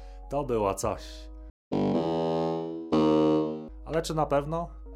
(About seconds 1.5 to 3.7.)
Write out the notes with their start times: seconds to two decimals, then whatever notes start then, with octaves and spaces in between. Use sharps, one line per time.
1.71 G1
1.94 E2
2.92 D#2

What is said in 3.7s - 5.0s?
Ale czy na pewno?